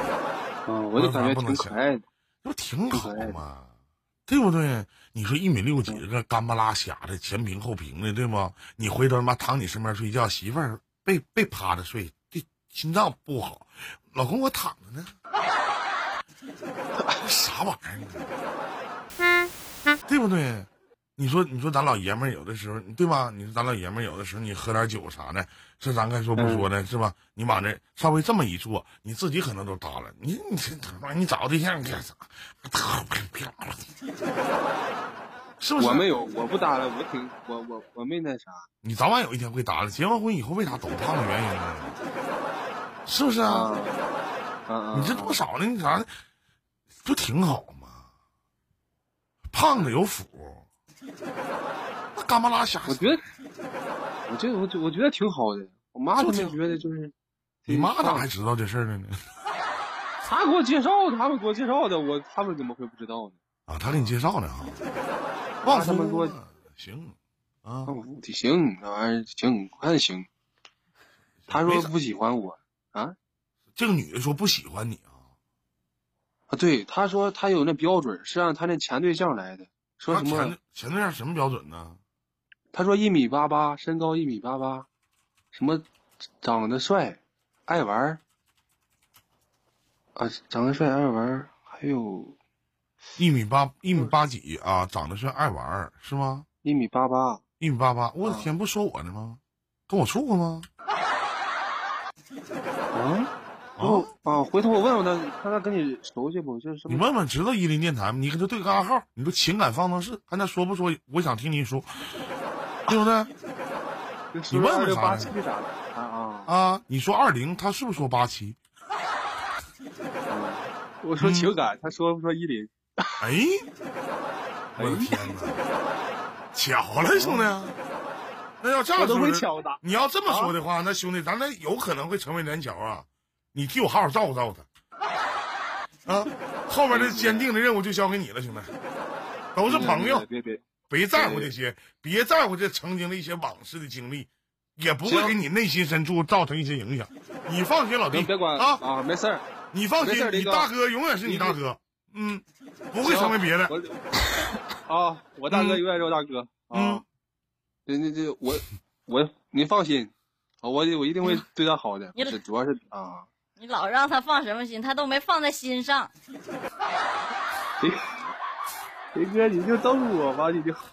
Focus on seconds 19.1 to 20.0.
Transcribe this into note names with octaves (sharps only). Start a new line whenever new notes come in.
F4
D4